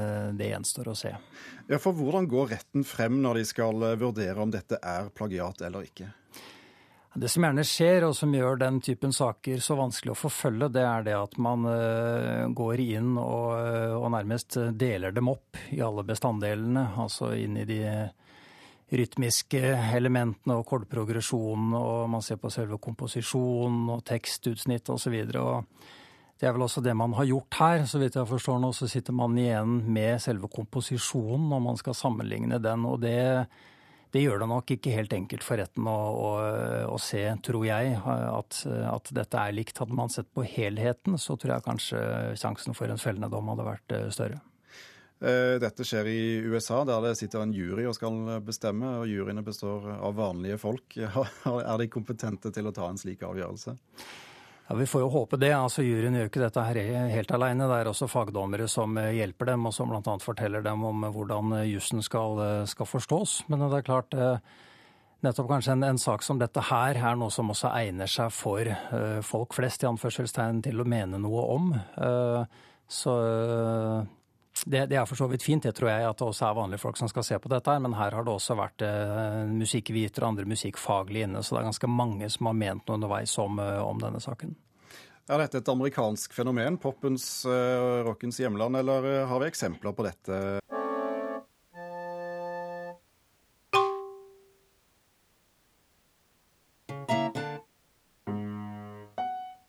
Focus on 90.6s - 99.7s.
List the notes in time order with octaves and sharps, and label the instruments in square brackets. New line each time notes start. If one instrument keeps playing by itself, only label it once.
[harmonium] A3 C4 C#4 C#5 D5
F3 A5
[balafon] G4 G5 C6 C#6
[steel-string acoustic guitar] C#3
C#3 A#3 E4 E5 A#5
D3 A#3 D4 A5
[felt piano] G#2
F#5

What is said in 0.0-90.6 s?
det gjenstår å se. Ja, For hvordan går retten frem når de skal vurdere om dette er plagiat eller ikke? Det som gjerne skjer, og som gjør den typen saker så vanskelig å forfølge, det er det at man går inn og, og, nærmest deler dem opp i alle bestanddelene. Altså inn i de rytmiske elementene og kordprogresjonen, og man ser på selve komposisjonen og tekstutsnitt osv. Det er vel også det man har gjort her. Så vidt jeg forstår nå, så sitter man igjen med selve komposisjonen når man skal sammenligne den. Og det, det gjør det nok ikke helt enkelt for retten å, å, å se, tror jeg, at, at, dette er likt. Hadde man sett på helheten, så tror jeg kanskje sjansen for en fellende dom hadde vært eh, større. Eh, dette skjer i USA, der det sitter en jury og skal bestemme. og Juryene består av vanlige folk. Er de kompetente til å ta en slik avgjørelse? Ja, Vi får jo håpe det. altså Juryen gjør ikke dette her helt alene. Det er også fagdommere som eh, hjelper dem, og som bl.a. forteller dem om hvordan eh, jussen skal, skal, forstås. Men det er klart, nettopp kanskje en, en, sak som dette her er noe som også egner seg for folk flest, i anførselstegn, til å mene noe om. Så det, det, er for så vidt fint, det tror jeg, at det også er vanlige folk som skal se på dette. her, Men her har det også vært eh, musikkvitere og andre musikkfaglige inne, så det er ganske mange som har ment noe underveis om, eh, om denne saken. Er dette et amerikansk fenomen, popens og uh, rockens hjemland, eller eh, har vi eksempler på dette,